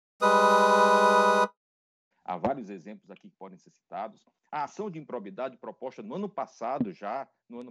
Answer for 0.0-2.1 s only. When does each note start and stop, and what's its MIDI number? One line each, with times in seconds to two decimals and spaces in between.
0.22 1.44 55
0.22 1.44 56
0.22 1.44 71
0.22 1.44 87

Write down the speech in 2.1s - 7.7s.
há vários exemplos aqui que podem ser citados. A ação de improbidade proposta no ano passado, já no ano